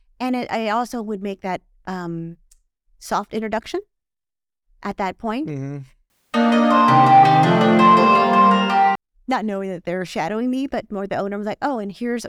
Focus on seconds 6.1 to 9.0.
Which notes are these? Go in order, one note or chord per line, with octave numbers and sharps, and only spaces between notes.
A#3 D4 D#4
D#5
C5
C3 D#3 G4
G4
D#4
F3 A3 D4
D4
C5
G3 A#3 C5
F4
C5
A#4
G4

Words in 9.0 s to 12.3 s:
Not knowing that they're shadowing me, but more the owner was like, oh, and here's